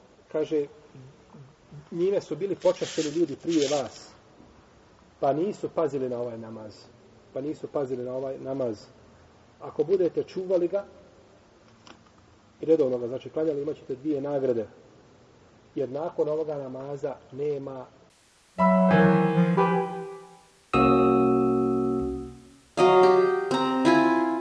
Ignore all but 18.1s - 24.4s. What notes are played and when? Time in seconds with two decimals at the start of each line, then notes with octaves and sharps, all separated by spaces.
18.58 F#3 E5 B5 E6
18.88 D#3 E3 C5
19.35 F3
19.57 G4 B4 G#5 B5
20.74 C2 A#3 C#4 F#4 D#6 E6
22.77 F#3 D#5 F5
23.03 G4
23.51 C4 A#5
23.85 E4 F4 G#5